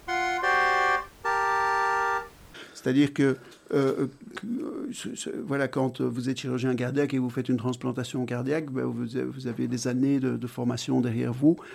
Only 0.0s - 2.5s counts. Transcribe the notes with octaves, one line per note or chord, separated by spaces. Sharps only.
F4 F#5 C6
F#4 G4 C5 D5 C6
G4 A#4 A5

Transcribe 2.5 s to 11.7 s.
C'est-à-dire que, voilà, quand vous êtes chirurgien cardiaque et vous faites une transplantation cardiaque, ben, vous, avez des années de, formation derrière vous